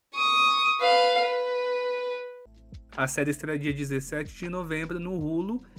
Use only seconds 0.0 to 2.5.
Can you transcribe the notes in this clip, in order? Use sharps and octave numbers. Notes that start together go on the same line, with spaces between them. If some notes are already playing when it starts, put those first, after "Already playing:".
C#6 D#6
B4 F5
B4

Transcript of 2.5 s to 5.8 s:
A série estreia dia 17 de novembro no Hulu